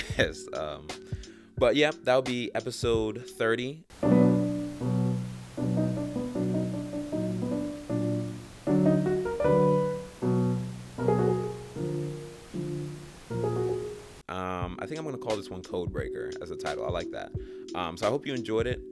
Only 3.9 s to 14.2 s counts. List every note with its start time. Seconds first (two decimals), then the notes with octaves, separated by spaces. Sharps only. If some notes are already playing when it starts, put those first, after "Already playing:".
4.03 B2 F#3 D4
4.12 B3
4.20 D4
4.81 B2 F#3
5.57 B2 F#3 D4
5.77 D#4
5.97 D4
6.16 B3
6.35 B2 F#3 D4
6.54 D#4
6.73 D4
6.93 D4
7.12 A#2 F#3 D#4
7.42 B3
7.51 D4
7.89 A#2 F#3 D4
8.67 D3 F#3 D4
8.86 D#4
9.06 F#4
9.25 A#4
9.40 D5
9.44 D3 F#3 B4
10.22 B2 F#3
10.98 B2 F#3 A#4
11.08 G#4
11.19 F#4
11.28 G#4
11.76 D3 F3 A#4
12.54 D3 F3
13.30 A#2 F3 A#4
13.44 G#4
13.56 F#4
13.69 G#4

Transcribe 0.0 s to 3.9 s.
guess. Um, but yeah, that'll be episode 30.